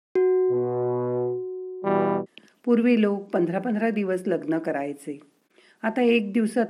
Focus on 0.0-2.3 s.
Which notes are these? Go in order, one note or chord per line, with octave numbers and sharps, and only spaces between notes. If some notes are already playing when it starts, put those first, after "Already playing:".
F#4
B2
B2 E3 G3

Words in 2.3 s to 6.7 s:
पूर्वी लोक पंधरा पंधरा दिवस लग्न करायचे. आता एक दिवसात